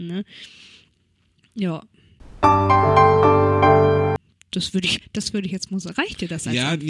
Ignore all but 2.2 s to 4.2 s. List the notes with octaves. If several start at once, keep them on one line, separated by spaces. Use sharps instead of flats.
G2 A5 D6
G5 C6
D3 A3
G5 C6
G2 A5 D6
D3 A3 G5 C6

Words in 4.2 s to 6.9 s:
das würde ich, das würde ich jetzt mal sagen. Reicht dir das als ja, Antwort?